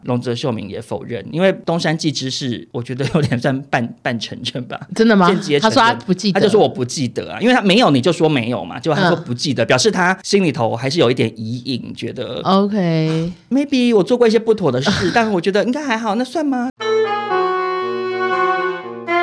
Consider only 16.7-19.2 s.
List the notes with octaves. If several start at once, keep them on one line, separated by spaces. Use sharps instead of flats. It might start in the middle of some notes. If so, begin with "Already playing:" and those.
A#2 A4
A#2 G#4
F3 F#4
F3
A#2
A#2
F3
F3
A#2
F4